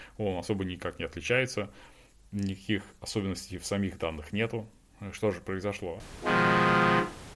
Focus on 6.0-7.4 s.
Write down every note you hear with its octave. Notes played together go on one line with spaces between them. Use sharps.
B2 D#3 F3 G#3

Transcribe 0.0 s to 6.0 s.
он особо никак не отличается никаких особенностей в самих данных нету. Что же произошло?